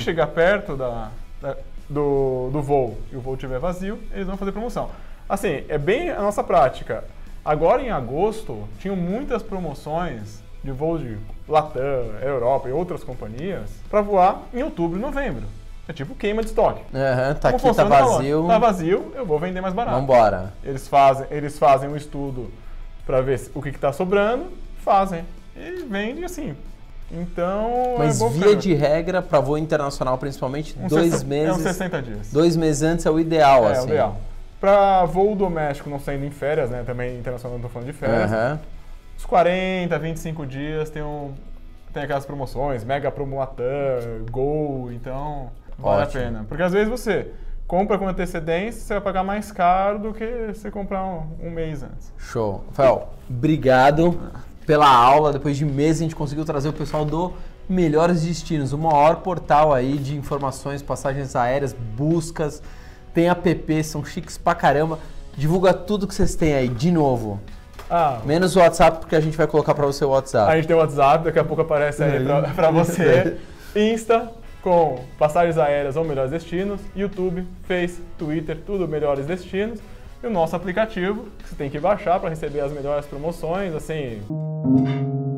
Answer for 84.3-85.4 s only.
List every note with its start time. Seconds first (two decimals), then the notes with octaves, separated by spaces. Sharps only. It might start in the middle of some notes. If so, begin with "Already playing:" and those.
Already playing: D#3
84.64 C3
84.74 C#3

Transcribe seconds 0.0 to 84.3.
chegar perto da, da- do, do voo e o voo estiver vazio, eles vão fazer promoção. Assim, é bem a nossa prática. Agora em agosto, tinham muitas promoções de voos de Latam, Europa e outras companhias para voar em outubro e novembro. É tipo queima de estoque. Aham, tá Como aqui, tá vazio. Tá vazio, eu vou vender mais barato. Vambora. Eles fazem, eles fazem um estudo para ver o que está sobrando, fazem e vendem assim. Então, Mas é via ficar- de regra, pra voo internacional principalmente, uns dois 60 meses. É uns 60 dias. Dois meses antes é o ideal, é, assim. o ideal. Para voo doméstico não saindo em férias, né? Também internacional não tô falando de férias. Aham. Uns 40, 25 dias tem, um, tem aquelas promoções, Mega Promo Latam, Gol, então vale Ótimo. a pena. Porque às vezes você compra com antecedência, você vai pagar mais caro do que você comprar um, um mês antes. Show. Rafael, obrigado pela aula. Depois de meses a gente conseguiu trazer o pessoal do Melhores Destinos, o maior portal aí de informações, passagens aéreas, buscas. Tem app, são chiques pra caramba. Divulga tudo que vocês têm aí, de novo. Ah, Menos o WhatsApp, porque a gente vai colocar pra você o a WhatsApp. gente tem o WhatsApp, daqui a pouco aparece aí pra, pra você. Insta com passagens aéreas ou melhores destinos, YouTube, Face, Twitter, tudo melhores destinos. E o nosso aplicativo, que você tem que baixar para receber as melhores promoções, assim,